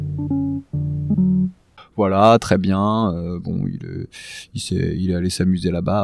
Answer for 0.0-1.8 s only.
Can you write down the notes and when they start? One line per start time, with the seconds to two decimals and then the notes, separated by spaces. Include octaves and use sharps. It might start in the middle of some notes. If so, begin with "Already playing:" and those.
Already playing: F#1 F#2 D3
0.18 D4
0.30 C#4
0.73 F1 F2 D3
1.10 G#3
1.18 F#3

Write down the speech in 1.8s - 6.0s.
voilà, très bien. euh, bon, il est, il s'est, il est allé s'amuser là-bas.